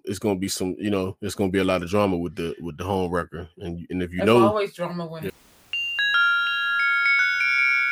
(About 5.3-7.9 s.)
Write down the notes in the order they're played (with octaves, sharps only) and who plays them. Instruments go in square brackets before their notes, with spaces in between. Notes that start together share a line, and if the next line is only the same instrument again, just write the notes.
[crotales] F7
G#6
F6
F7
C#7
C#7
F#6
D7
D7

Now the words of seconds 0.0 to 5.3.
It's gonna be some you know it's gonna be a lot of drama with the with the home record and and if you It's know always drama when Yeah.